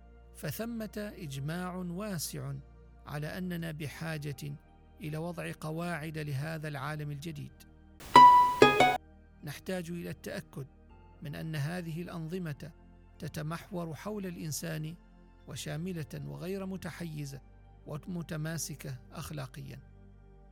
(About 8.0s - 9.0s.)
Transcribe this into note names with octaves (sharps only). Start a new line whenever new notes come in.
B5
G#4
F#5